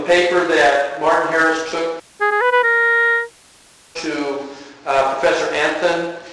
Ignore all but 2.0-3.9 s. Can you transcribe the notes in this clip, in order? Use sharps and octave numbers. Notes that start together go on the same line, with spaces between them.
G#4
G#4
B4
B4
A#4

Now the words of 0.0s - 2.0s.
paper that Martin Harris took